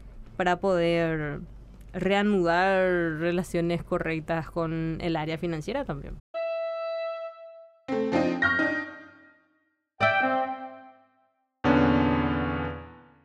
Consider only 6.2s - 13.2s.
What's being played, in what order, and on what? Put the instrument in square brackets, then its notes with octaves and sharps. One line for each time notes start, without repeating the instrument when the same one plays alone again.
[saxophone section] E5
[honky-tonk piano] A3 C4
F3 C4 D4 D#4
C#6 F6 G6 A#6
D4 D#4
[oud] D5 E5 [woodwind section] G5
[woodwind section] C4
[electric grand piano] E2 A#2 D3 B3 C#4 D4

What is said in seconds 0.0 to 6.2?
para poder reanudar relaciones correctas con el área financiera también.